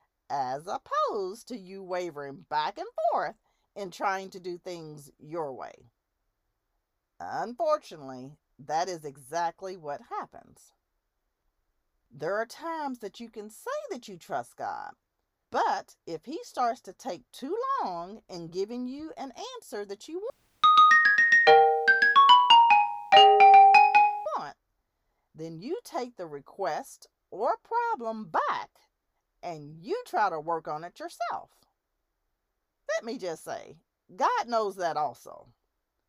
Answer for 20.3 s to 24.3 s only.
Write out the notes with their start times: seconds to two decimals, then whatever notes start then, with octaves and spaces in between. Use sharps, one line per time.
20.64 D#6
20.77 D#6
20.91 A#6
21.05 G#6
21.18 A#6
21.32 A#6
21.47 A#4 D#5 G5
21.88 G6
22.02 G#6
22.16 C#6
22.29 B5
22.50 A#5
22.70 G#5
23.12 G#4 D#5 G5
23.40 G5
23.54 G5
23.74 G#5
23.95 G#5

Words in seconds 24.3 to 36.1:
want, then you take the request or problem back and you try to work on it yourself. Let me just say, God knows that also.